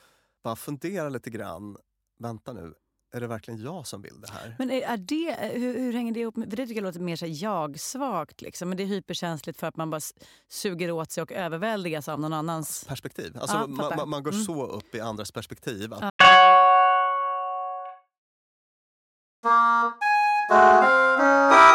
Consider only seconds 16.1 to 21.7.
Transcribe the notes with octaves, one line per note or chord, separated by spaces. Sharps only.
C#5 F#5
A#3
G#5
G#3 A3 F#4
C4 F5
C#4 D#4
E4 G4 A#4 D#6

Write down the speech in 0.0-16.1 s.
bara fundera lite grann. Vänta nu, är det verkligen jag som vill det här? Men är, är det, hur, hur hänger det ihop? med- För det tycker jag låter mer så jag-svagt. Liksom. Men det är hyperkänsligt för att man bara suger åt sig och överväldigas av någon annans... Perspektiv. Alltså, Ja, man, man, går Mm. så upp i andras perspektiv att Ja.